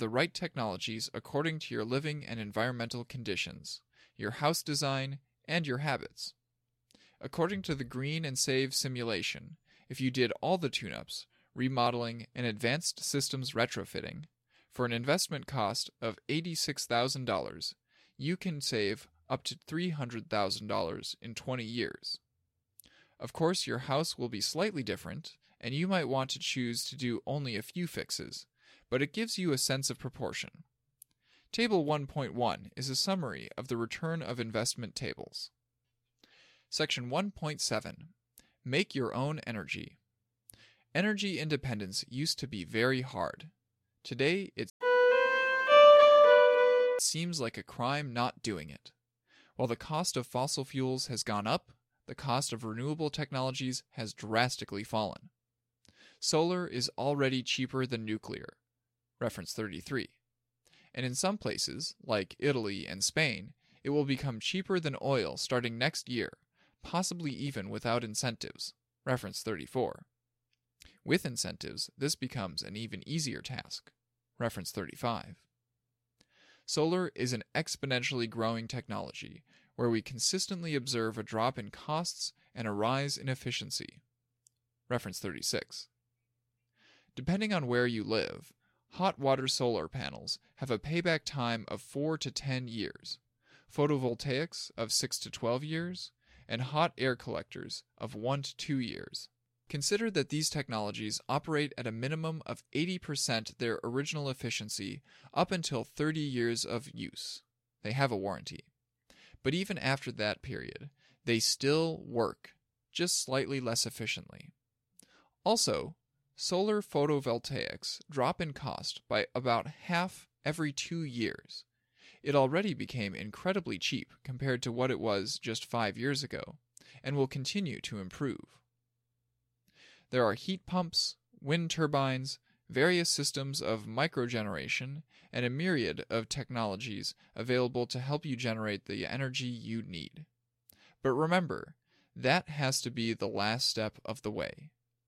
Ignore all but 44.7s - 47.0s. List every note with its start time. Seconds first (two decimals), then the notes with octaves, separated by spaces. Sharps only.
44.83 B4
45.11 C5
45.69 D5
45.99 D5
46.26 B4
46.56 B4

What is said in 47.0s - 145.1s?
seems like a crime not doing it. While the cost of fossil fuels has gone up, the cost of renewable technologies has drastically fallen. Solar is already cheaper than nuclear. Reference 33. And in some places, like Italy and Spain, It will become cheaper than oil starting next year, possibly even without incentives. Reference 34. With incentives, this becomes an even easier task. Reference 35. Solar is an exponentially growing technology where we consistently observe a drop in costs and a rise in efficiency. Reference 36. Depending on where you live, hot water solar panels have a payback time of 4 to 10 years, photovoltaics of 6 to 12 years, and hot air collectors of 1 to 2 years. Consider that these technologies operate at a minimum of 80% their original efficiency up until 30 years of use. They have a warranty. But even after that period, they still work, just slightly less efficiently. Also, solar photovoltaics drop in cost by about half every two years. It already became incredibly cheap compared to what it was just five years ago, and will continue to improve. There are heat pumps, wind turbines, various systems of microgeneration, and a myriad of technologies available to help you generate the energy you need. But remember, that has to be the last step of the way.